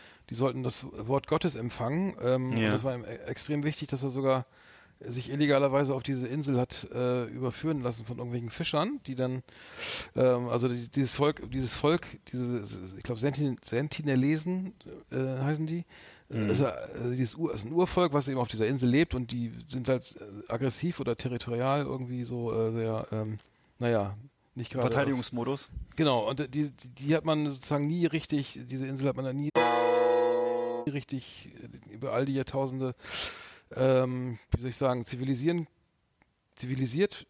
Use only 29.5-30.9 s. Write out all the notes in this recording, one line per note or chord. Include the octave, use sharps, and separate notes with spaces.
A#2 E4 B4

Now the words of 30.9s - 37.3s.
richtig über all die Jahrtausende, ähm, wie soll ich sagen, zivilisieren, zivilisiert.